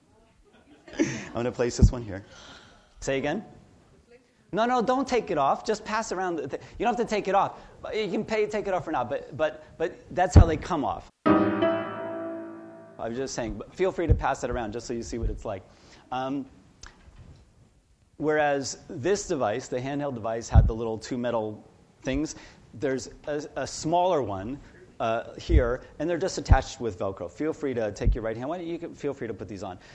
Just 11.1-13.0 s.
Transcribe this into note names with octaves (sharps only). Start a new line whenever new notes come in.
A1 G#2 E3 G3 D#4
E4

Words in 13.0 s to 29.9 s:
I was just saying. But feel free to pass it around just so you see what it's like. Um, whereas this device, the handheld device, had the little two metal things, there's a, a smaller one uh, here, and they're just attached with Velcro. Feel free to take your right hand. Why don't you feel free to put these on?